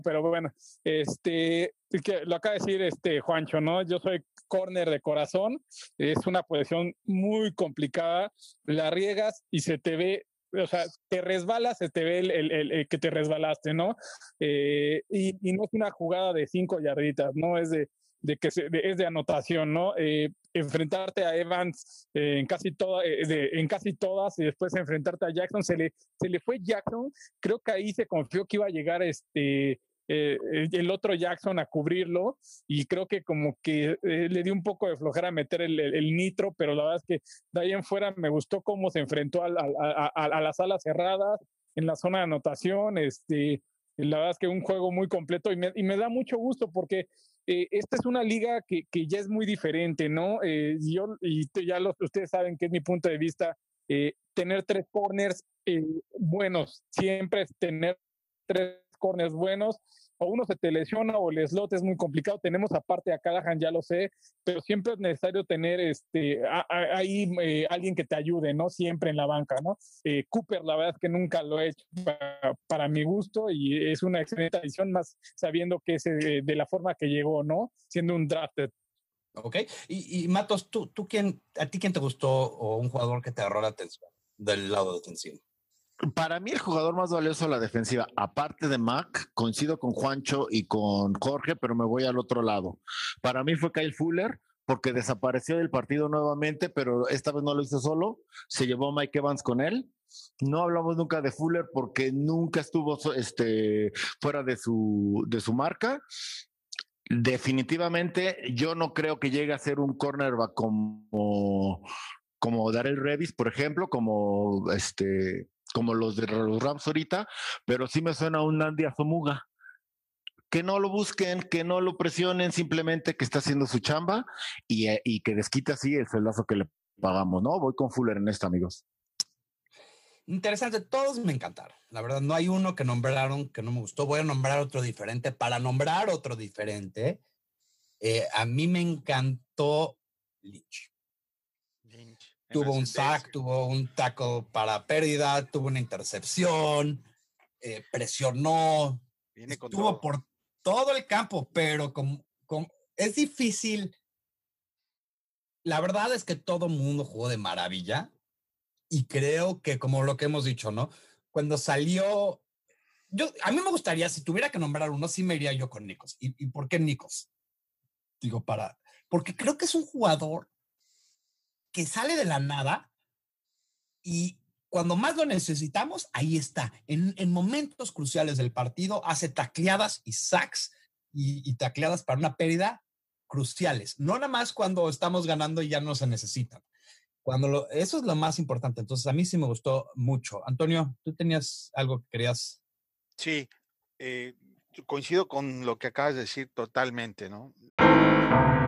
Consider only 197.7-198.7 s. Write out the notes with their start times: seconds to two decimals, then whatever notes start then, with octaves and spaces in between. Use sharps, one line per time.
197.79 G#1 G#2 E3 A3 C4
198.31 E1 D2 C3